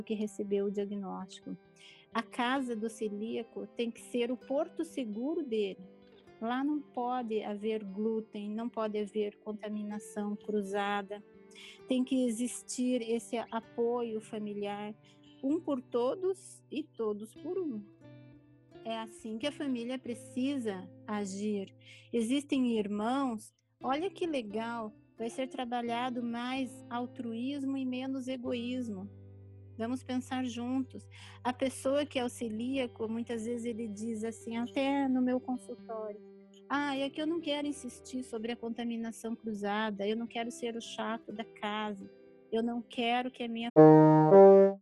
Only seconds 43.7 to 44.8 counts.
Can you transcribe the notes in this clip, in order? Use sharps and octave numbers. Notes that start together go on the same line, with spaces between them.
D#3
G3